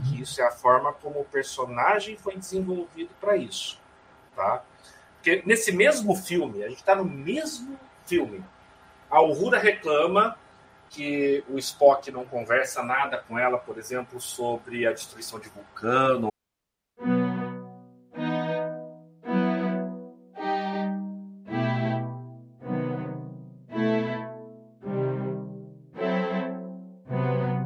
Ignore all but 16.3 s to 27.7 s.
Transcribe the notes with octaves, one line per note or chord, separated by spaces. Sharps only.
B2 F#3 B3
E3 B3 D#4
F#3 B3 E4
G3 D#4 G4
B2 A3 E4 G4
C3 D#3 F#3 B3
B2 A3 E4 A4
C3 D#3 G3
F#3 C4 E4 A4
C3 F#3 B3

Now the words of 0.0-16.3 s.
que isso é a forma como o personagem foi desenvolvido para isso, tá? Porque nesse mesmo filme, a gente está no mesmo filme. A Uhura reclama que o Spock não conversa nada com ela, por exemplo, sobre a destruição de Vulcano,